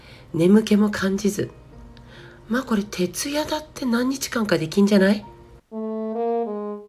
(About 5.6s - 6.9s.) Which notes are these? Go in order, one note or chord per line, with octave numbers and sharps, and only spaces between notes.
A3
A#3
G#3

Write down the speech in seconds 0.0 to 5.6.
眠気も感じず。まあこれ徹夜だって何日間かできんじゃない？